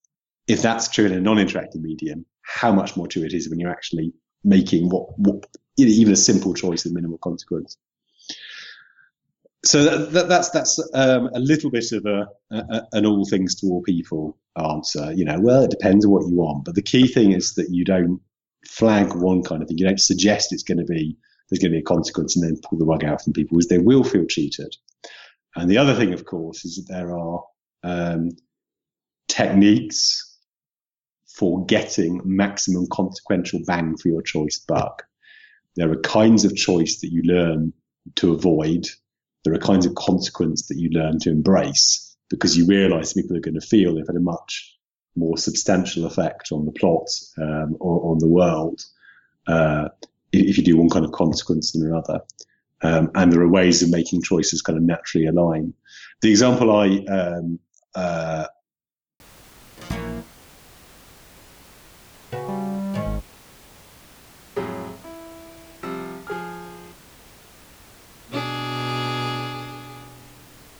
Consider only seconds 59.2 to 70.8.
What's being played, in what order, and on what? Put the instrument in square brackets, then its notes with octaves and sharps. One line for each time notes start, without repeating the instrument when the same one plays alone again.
[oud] D#2 F3
[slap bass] A#1 [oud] E3 A#3 C#5
[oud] C#3 F#4 B4
[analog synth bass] G3
[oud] G#2 D#3 C#4
[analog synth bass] G#1
[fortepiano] F2 A2 F#3 G#3
E4
C3 F3 G3 E6
F3 G#4 G#5 F6
[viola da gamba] B2 D4 G#4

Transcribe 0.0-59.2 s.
if that's true in a non-interactive medium, how much more true it is when you're actually making what, what even a simple choice with minimal consequence. So that, that, that's that's um, a little bit of a, a, an all things to all people answer. You know, well, it depends on what you want, but the key thing is that you don't flag one kind of thing. You don't suggest it's going to be there's going to be a consequence and then pull the rug out from people, because they will feel cheated. And the other thing, of course, is that there are um, techniques for getting maximum consequential bang for your choice buck. There are kinds of choice that you learn to avoid. There are kinds of consequence that you learn to embrace because you realize people are going to feel they've had a much more substantial effect on the plot um, or on the world uh, if you do one kind of consequence than another. Um, and there are ways of making choices kind of naturally align. The example I um, uh,